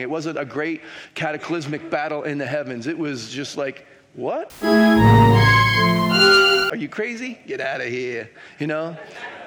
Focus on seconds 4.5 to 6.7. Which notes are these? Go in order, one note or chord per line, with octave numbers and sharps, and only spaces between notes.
A3 E4 G#4 G#6
A1 C#3 F#3 A#3 A#5 A#6
C6 G#6 C#7
F3 A3 C6
G4 F5 F6 F#6